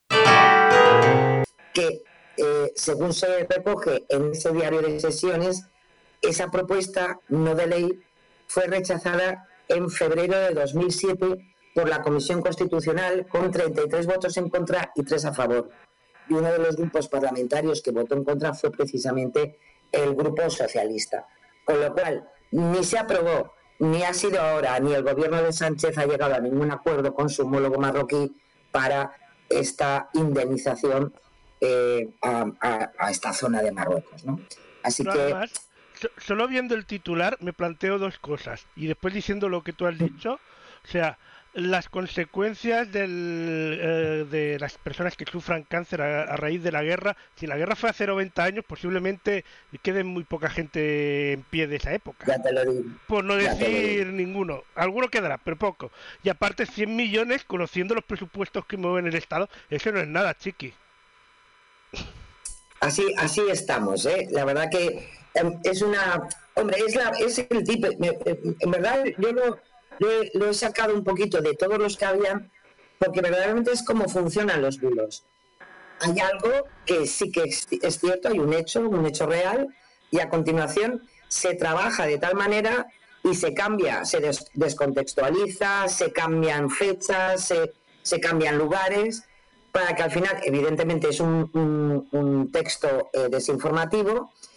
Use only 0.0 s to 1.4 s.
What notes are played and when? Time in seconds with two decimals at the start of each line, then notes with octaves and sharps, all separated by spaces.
0.10 A3 D5 E5
0.25 G3 A3 E4 F#4 G4
0.70 G#4 A#4 B4
0.85 A#2
1.02 C3